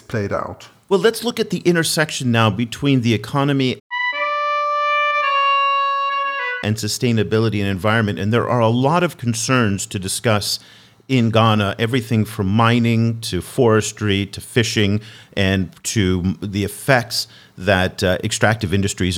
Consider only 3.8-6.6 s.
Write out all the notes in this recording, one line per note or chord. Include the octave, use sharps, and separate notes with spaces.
B5
D5
D5
C#5
C#5
C#5
B4